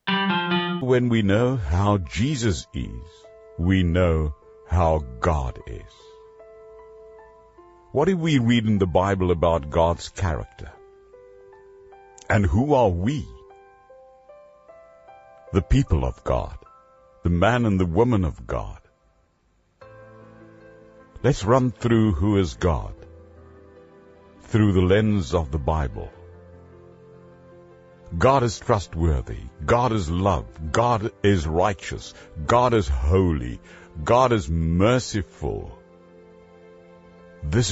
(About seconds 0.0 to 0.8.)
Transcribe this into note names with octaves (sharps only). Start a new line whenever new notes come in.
G3
F3
F3